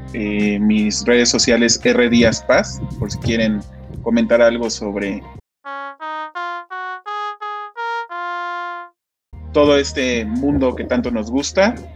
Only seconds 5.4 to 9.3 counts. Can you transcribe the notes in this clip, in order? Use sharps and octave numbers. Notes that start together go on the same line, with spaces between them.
C#4
D#4
F4
F#4
G#4
G#4
A#4
F4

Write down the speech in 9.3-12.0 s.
todo este mundo que tanto nos gusta.